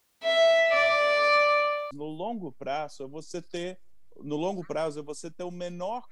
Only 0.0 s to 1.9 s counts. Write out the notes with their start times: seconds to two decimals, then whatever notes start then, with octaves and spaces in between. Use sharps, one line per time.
0.24 E5
0.73 D5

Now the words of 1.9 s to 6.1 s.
no longo prazo é você ter no longo prazo é você ter o menor